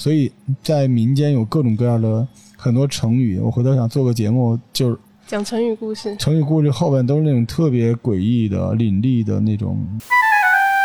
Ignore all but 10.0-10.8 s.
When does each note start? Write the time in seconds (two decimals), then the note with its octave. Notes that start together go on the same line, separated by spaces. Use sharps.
10.11 B5
10.22 A5
10.32 G#5
10.43 F#5
10.54 G5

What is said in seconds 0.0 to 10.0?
所以在民间有各种各样的很多成语。我回头想做个节目，就是讲成语故事。成语故事后边都是那种特别诡异的、凛厉的那种